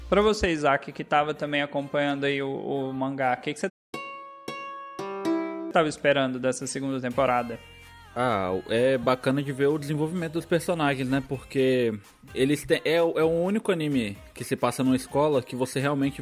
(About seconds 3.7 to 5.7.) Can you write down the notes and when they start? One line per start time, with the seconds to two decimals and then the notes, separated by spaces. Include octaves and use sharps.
3.94 C#5
4.48 C#5
4.99 G3
5.25 E4